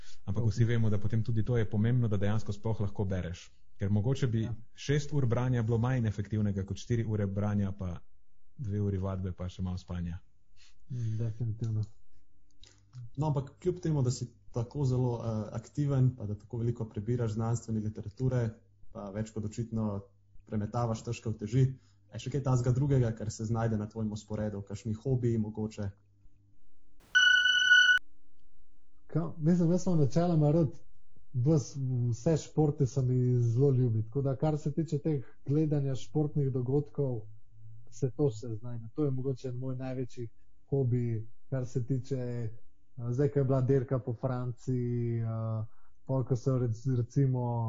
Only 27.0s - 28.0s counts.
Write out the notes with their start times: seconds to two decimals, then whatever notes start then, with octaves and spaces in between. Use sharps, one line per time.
27.15 F#6